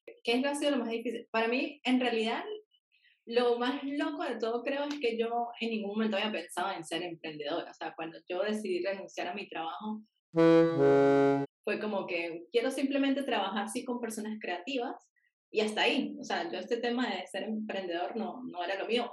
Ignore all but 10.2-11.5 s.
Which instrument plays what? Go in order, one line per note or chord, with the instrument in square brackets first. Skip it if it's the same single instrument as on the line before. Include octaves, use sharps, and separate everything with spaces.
[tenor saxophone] E3
C#3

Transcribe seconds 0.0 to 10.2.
¿Qué ha sido lo más difícil? Para mí, en realidad, lo más loco de todo creo es que yo en ningún momento había pensado en ser emprendedora. O sea, cuando yo decidí renunciar a mi trabajo,